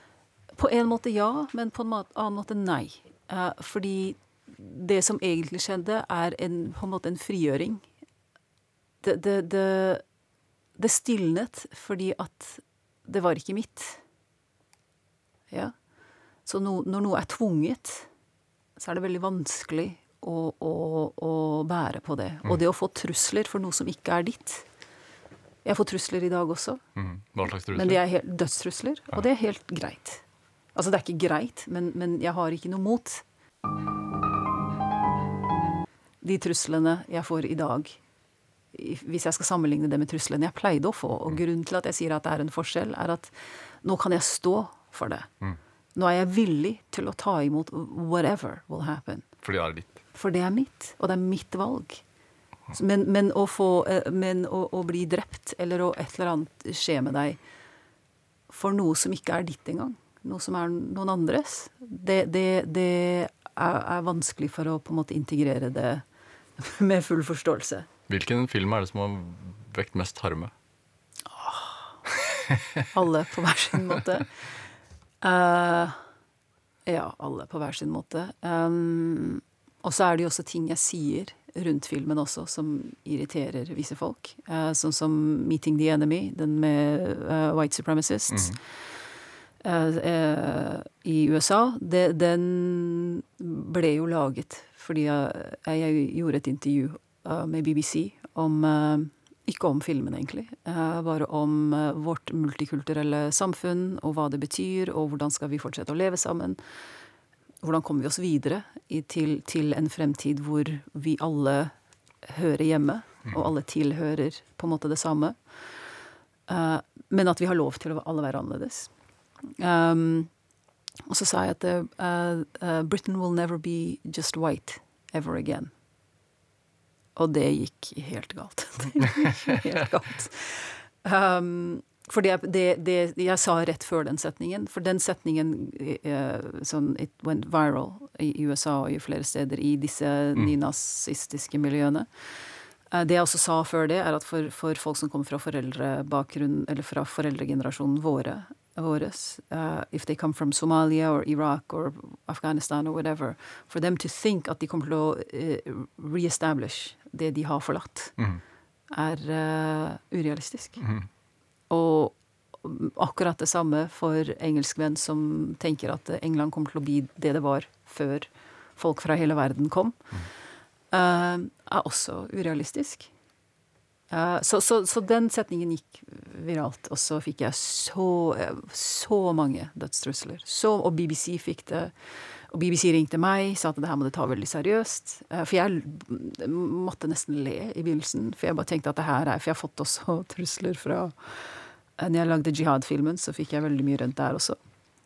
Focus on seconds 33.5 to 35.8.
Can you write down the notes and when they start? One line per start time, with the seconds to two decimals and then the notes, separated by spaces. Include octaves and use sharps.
33.64 G#2 D#3 D6
33.87 D6
34.11 G2 D#3 D6
34.23 D#6
34.33 D6
34.46 C6
34.57 G#2 D#3
34.80 G5
34.91 G#5
35.03 G2 D3 B5
35.43 B5
35.49 F2 D#3 G#5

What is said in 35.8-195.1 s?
de truslene jeg får i dag. Hvis jeg skal sammenligne det med truslene jeg pleide å få. Og grunnen til at jeg sier at det er en forskjell, er at nå kan jeg stå for det. Nå er jeg villig til å ta imot whatever will happen. Fordi det er ditt. For det er mitt, og det er mitt valg. Men, men, å, få, eh, men å, å bli drept, eller å et eller annet skje med deg for noe som ikke er ditt engang, noe som er noen andres, det, det, det er, er vanskelig for å på en måte integrere det med full forståelse. Hvilken film er det som har vekt mest harme? Alle på hver sin måte. Uh, ja, alle på hver sin måte. Um, og så er det jo også ting jeg sier rundt filmen også, som irriterer visse folk. Uh, sånn som 'Meeting the Enemy', den med uh, white supremacists. eh, eh, I USA. Det, den ble jo laget fordi jeg, jeg gjorde et intervju med BBC om eh, ikke om filmen, egentlig. eh, bare om eh, vårt multikulturelle samfunn, og hva det betyr, og hvordan skal vi fortsette å leve sammen. Hvordan kommer vi oss videre til, til en fremtid hvor vi alle hører hjemme, og alle tilhører på en måte det samme. Eh, men at vi har lov til å alle være annerledes. Um, og så sa jeg at Britain will never be just white ever again. Og det gikk helt galt. helt galt. Um, for det, det, det jeg sa rett før den setningen, for den setningen uh, sånn, It went viral i USA og i flere steder i disse nynazistiske miljøene. Uh, Det jeg også sa før det, er at for, for folk som kommer fra foreldrebakgrunn, eller fra foreldregenerasjonen våre, våres, uh, if they come from Somalia or Iraq or Afghanistan or whatever, for them to think at de kommer til å re-establish det de har forlatt, er uh, urealistisk. Og akkurat det samme for engelskmenn som tenker at England kommer til å bli det det var før folk fra hele verden kom, eh, er også urealistisk. Uh, så, så, så den setningen gikk viralt, og så fikk jeg så, så mange dødstrusler. Så, og BBC fikk det. Og BBC ringte meg, sa at det her må du ta veldig seriøst. Eh, For jeg måtte nesten le i begynnelsen, for jeg bare tenkte at det her er For jeg har fått også trusler fra eh, Når jeg lagde Jihad-filmen, så fikk jeg veldig mye rundt der også.